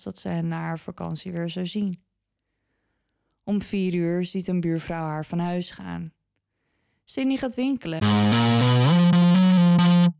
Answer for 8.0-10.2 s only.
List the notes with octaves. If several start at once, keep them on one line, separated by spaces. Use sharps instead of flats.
G#2
A#2
B2
F3
F3
F#3
F3
F3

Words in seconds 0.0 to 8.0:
dat ze hen na haar vakantie weer zou zien. Om vier uur ziet een buurvrouw haar van huis gaan. Cindy gaat winkelen